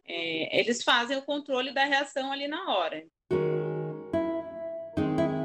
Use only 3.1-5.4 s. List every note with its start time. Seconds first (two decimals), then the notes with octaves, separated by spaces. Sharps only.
3.31 D#3 G#3 C#4 F#4
4.13 E4
4.97 D#3 G#3 C4 D#4
5.18 E4